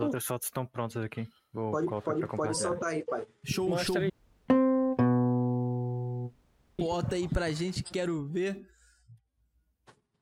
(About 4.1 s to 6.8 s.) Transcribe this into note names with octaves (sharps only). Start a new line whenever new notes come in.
C4
B2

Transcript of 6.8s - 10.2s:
bota aí pra gente, quero ver.